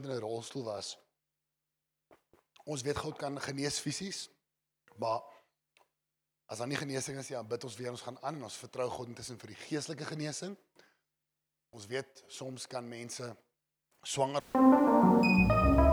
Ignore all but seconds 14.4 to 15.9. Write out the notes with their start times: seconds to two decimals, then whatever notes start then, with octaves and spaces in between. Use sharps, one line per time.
14.55 C4
14.72 D4
14.87 A#3
15.03 F#3
15.23 D#7
15.37 A1
15.50 D#5
15.63 C#2
15.78 E4